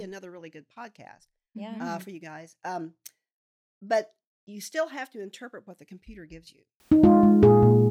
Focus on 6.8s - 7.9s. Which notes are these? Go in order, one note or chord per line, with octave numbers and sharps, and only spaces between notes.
D#4
G#3 F4
G#3
A#2 G#4
A#2